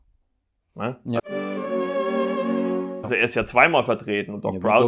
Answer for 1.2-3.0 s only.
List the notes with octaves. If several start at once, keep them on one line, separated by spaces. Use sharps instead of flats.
D3 G3 B3 D4 D5
F#3 A#3 C#4 C#5
G3 A#3 C#4
F#3 A#3 C#4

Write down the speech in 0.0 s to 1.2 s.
Ne? Ja.